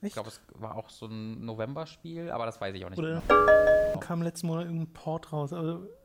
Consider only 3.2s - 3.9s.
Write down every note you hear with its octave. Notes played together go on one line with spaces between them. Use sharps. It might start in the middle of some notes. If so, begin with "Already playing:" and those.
D4 G#4 B4 D5
D#5
D#5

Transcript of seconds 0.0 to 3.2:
Ich Echt? glaube, es war auch so ein November-Spiel, aber das weiß ich auch nicht Oder genau.